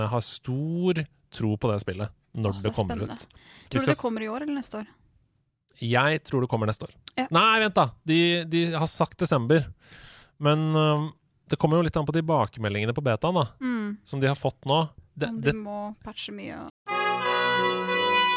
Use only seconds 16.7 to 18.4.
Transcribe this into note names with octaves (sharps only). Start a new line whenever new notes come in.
B2 F#3 G#4
B2 F#3 B4
F#2 F#3
G#2 F#3 B4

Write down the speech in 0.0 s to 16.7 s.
Jeg har stor tro på det spillet når Åh, det kommer spennende. ut. Tror du skal det kommer i år eller neste år? jeg tror det kommer neste år. Ja. Nei, vent, da! De, de har sagt desember. Men uh, det kommer jo litt an på tilbakemeldingene på betaen, da. Mm. Som de har fått nå. Det, Om du det, må patche mye. Og...